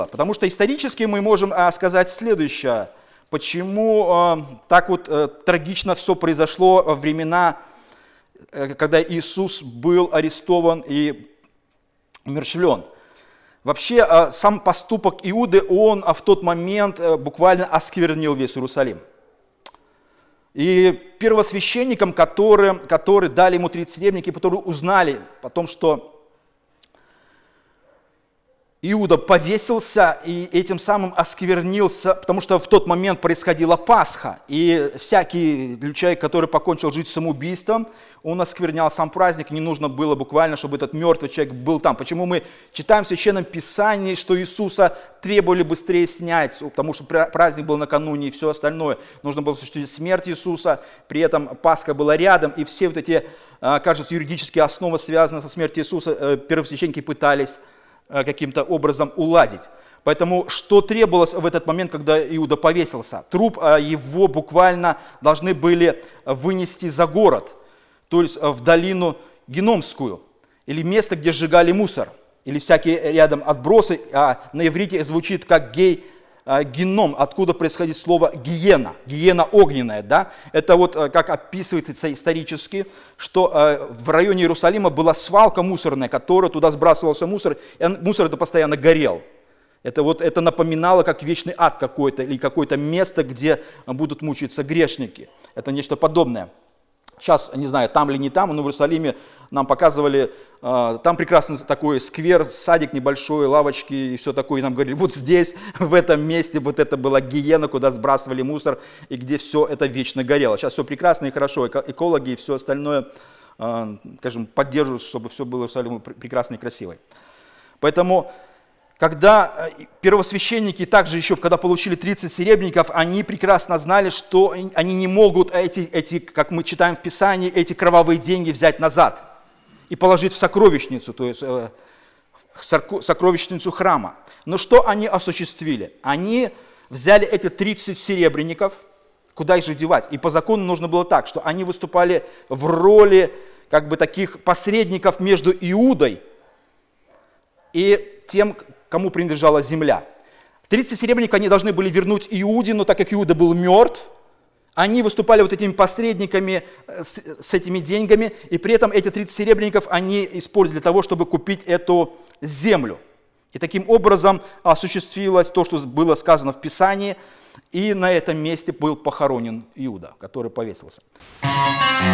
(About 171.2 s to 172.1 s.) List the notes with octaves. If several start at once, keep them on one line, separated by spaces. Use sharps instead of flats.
C#3
C#5
C4
F#2